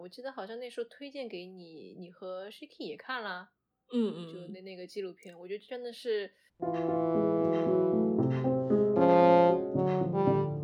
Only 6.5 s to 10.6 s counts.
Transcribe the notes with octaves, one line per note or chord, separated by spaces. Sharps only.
E3 F4
F4
G#3
F#3
F#3
A3
C3
C4
G#3
F3 C#4
C#4
F#4
D3 F#3
F3
G3
D3